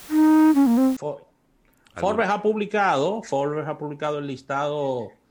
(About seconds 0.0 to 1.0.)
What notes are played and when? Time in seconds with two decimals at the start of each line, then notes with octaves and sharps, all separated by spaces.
0.10 D#4
0.55 C#4
0.67 A#3
0.77 C4